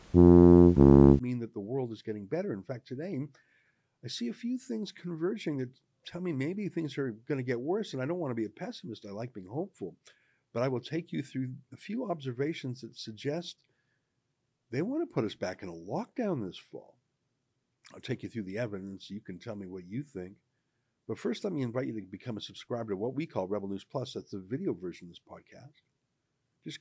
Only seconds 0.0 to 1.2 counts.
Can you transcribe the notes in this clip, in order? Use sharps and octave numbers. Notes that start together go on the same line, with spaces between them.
F2
C#2